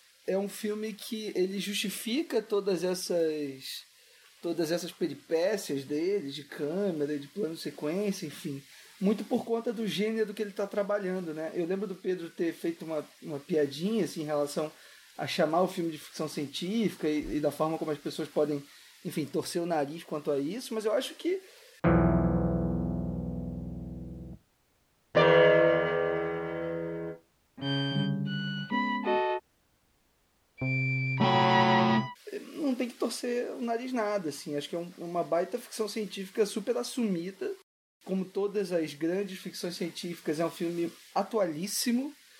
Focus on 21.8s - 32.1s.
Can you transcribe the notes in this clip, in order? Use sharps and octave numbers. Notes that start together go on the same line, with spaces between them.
B1 E2 E3 F3
E2 D#3 D5
C#3 G6
D3 G3
F#6
G#3 B3 C#4 B5
F#4 A4 D#5
C3 D7
F#3 A3 G5 B5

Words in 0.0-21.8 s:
é um filme que ele justifica todas essas todas essas peripécias dele, de câmera, de plano sequência, enfim, muito por conta do gênero que ele está trabalhando, né? Eu lembro do Pedro ter feito uma, uma piadinha assim, em relação a chamar o filme de ficção científica e, e da forma como as pessoas podem, enfim, torcer o nariz quanto a isso, mas eu acho que